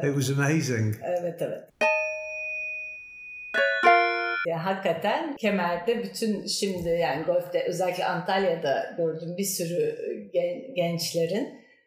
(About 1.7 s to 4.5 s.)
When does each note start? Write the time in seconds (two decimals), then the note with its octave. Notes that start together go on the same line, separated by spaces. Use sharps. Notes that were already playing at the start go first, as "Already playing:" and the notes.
1.81 D#5 A5 D#7
3.54 C#5 E5 F#6 A6
3.83 F4 A#4 F5 F6 D7